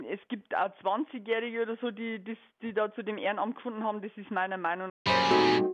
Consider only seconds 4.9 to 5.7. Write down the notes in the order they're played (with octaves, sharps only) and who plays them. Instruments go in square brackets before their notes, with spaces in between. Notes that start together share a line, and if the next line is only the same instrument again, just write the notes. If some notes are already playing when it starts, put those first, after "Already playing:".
[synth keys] F#2 C5 [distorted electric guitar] A#2 G3 [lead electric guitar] G#4 [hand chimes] B5
[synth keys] A3 C4 D#4 [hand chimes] F#4